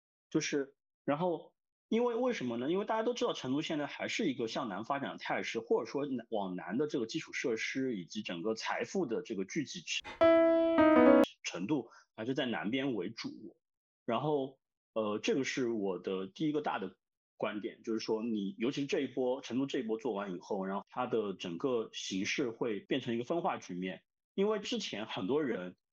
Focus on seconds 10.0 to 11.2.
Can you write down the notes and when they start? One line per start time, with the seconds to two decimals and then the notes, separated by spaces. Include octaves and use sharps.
10.21 E4
10.78 D#4
10.96 B3
11.06 C#4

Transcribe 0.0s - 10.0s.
就是，然后因为为什么呢？因为大家都知道成都现在还是一个向南发展的态势，或者说往南的这个基础设施以及整个财富的这个聚集